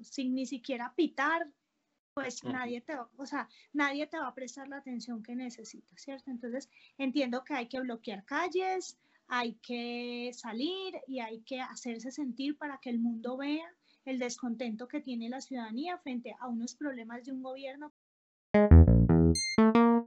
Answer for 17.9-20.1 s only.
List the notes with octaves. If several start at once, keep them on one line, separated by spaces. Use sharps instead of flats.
G#3
E2
A#1
E2
C7
A3
A#3